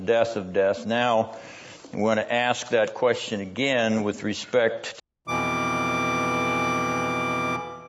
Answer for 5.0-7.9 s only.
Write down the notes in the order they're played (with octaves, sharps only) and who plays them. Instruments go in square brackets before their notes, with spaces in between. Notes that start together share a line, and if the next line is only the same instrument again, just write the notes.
[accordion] F2 B2 E3 D6